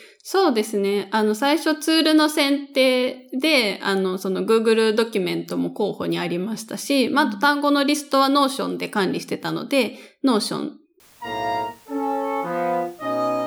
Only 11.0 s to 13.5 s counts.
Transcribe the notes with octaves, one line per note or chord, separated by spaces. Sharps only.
B1 A2 A#3 F5 A#5
C#4 A4
F3 B3
B2 C#4 D#4 D#5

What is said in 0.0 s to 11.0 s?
そうですね。あの、最初ツールの選定で、あの、その Google ドキュメントも候補にありましたし、まあ、あと単語のリストは Notion で管理してたので、Notion